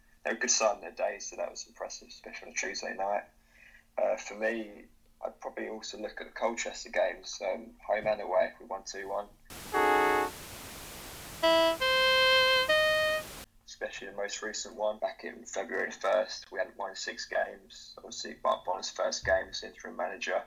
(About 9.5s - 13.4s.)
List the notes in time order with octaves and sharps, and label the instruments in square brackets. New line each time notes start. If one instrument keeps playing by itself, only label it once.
[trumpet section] C#4 D#4 F#4 G#4 A4
[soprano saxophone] E4
C5
D#5